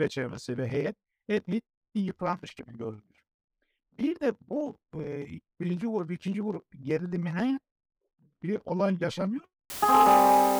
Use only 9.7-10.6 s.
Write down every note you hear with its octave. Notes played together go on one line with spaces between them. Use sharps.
G#4
C4
A4
G#4
G3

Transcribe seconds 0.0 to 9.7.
ve çevresi ve heyet hep bir yıpranmış gibi görünüyor. Bir de bu e, birinci grup, ikinci grup gerilimine bir olay yaşanıyor